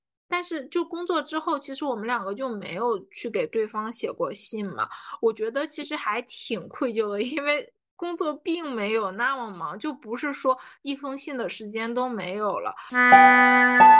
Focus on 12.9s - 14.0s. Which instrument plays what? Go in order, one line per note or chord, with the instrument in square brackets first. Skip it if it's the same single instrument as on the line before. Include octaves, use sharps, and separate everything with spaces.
[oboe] B3
[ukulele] G5
A5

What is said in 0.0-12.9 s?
但是就工作之后，其实我们两个就没有去给对方写过信嘛。我觉得其实还挺愧疚的，因为。工作并没有那么忙，就不是说一封信的时间都没有了。